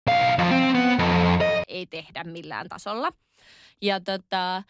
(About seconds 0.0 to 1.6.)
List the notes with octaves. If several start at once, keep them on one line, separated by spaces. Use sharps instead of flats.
B1 F5
F2 F3
C4
B3
F2
D#5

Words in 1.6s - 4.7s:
ei tehdä millään tasolla. Ja tota,